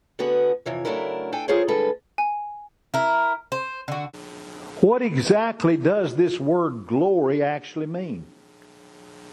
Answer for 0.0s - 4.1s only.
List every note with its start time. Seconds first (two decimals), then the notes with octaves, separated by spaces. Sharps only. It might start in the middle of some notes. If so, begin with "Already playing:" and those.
0.19 D3 B3 F#4 G#4
0.66 F2 C3 E3 C#5
0.85 C#3 F#3 A3 D4 E4 A#4
1.32 D4 A4 G5 G#5
1.48 F4 G#4 A#4 C5 C#5
1.68 D3 G3 G#3 A4 B4
2.18 G#5
2.94 E4 A#4
3.52 C5
3.88 D3 F#4